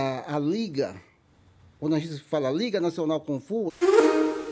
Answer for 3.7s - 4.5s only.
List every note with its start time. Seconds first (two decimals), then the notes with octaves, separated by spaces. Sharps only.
3.81 F4
3.86 G4
3.91 G#4
3.96 A#4
4.01 D#4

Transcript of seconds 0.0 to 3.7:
a, a liga, quando a gente fala Liga Nacional Kung Fu,